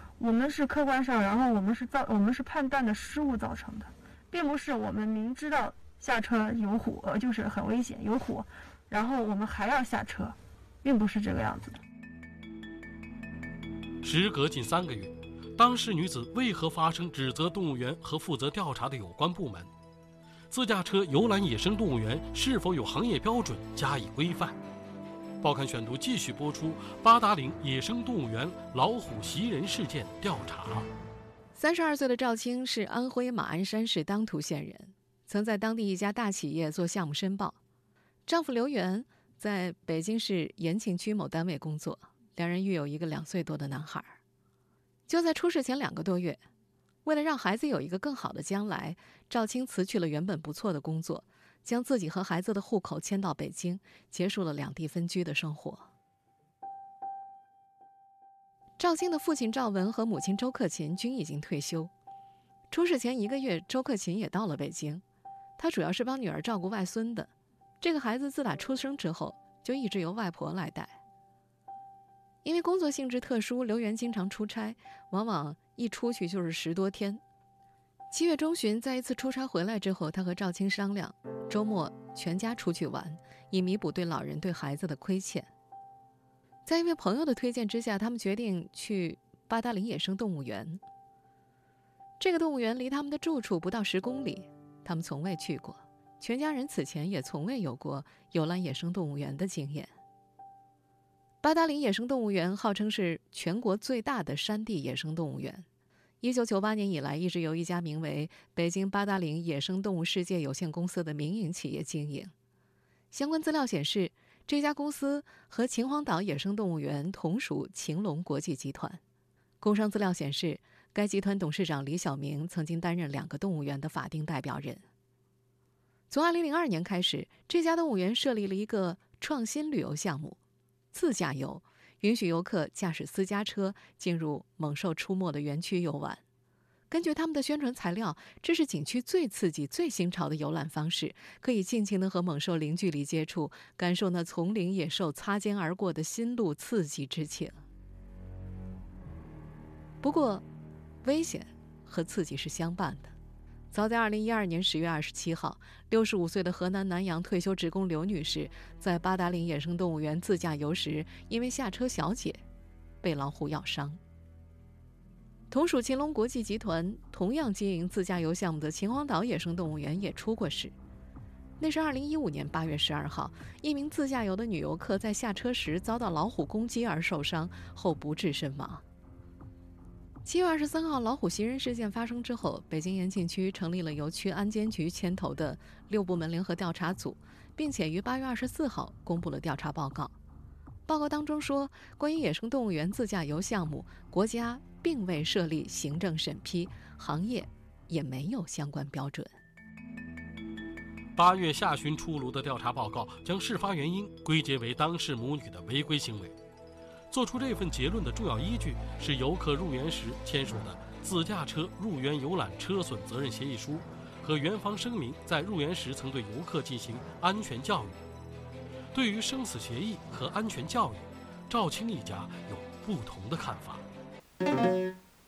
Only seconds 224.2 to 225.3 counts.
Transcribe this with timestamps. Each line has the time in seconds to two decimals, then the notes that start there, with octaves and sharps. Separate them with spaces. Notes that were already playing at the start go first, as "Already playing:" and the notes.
224.40 F#3
224.46 D4
224.52 C3
224.58 A#3
224.63 F#3